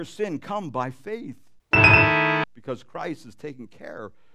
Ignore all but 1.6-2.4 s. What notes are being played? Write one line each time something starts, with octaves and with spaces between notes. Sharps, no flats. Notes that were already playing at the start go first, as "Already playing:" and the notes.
D#3 A3 E4 E7
D#7
E7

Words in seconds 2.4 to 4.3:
because Christ is taking care